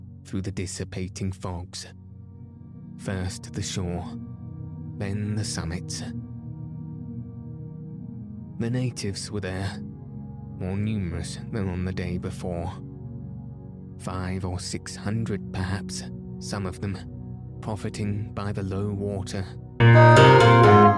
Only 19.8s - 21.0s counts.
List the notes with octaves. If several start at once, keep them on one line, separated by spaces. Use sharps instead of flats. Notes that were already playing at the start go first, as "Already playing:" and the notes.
Already playing: A#2
D#4
C3 A#4
A#2 F4
G#2 F4